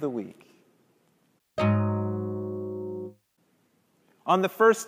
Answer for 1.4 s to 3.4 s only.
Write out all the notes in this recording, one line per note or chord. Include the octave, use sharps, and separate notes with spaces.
G#2 F#3 D#5